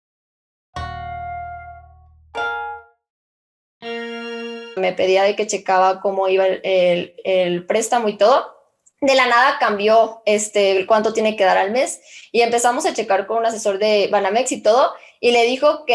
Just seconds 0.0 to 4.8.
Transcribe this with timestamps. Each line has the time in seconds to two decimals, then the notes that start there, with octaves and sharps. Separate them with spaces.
0.76 D#1 F#4 F5
2.35 A#4 F5 G#5
3.82 A#3 A#4 F6 G#6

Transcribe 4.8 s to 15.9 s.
me pedía de que checaba cómo iba el, el, el préstamo y todo. De la nada cambió este cuánto tiene que dar al mes y empezamos a checar con un asesor de Banamex y todo y le dijo que